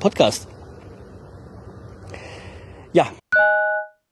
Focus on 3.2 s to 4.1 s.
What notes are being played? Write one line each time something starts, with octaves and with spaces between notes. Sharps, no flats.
D#5 G#5 F#6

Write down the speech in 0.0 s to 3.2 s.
Podcast. Ja,